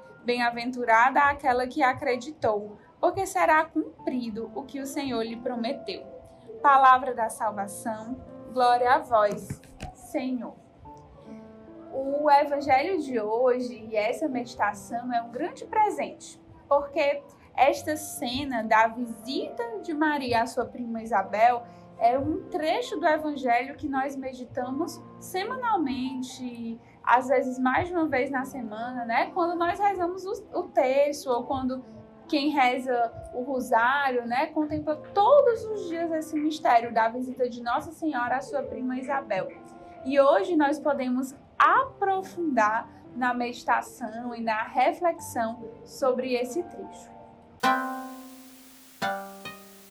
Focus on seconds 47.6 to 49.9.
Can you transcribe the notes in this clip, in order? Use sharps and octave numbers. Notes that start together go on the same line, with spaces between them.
B3 C4 C5 D5 E5 G5
G3 F5 F#5
D#5